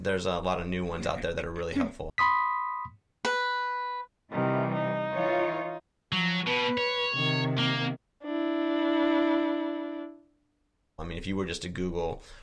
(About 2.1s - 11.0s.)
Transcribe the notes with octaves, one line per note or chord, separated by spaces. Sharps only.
B5 C6 D#6 B6
B4
C3 D#3 E3 G3
D#4
E3 F4 C#5
F3 F#3
B2 B4
C#5
C3 D#3
A#3
D4 E4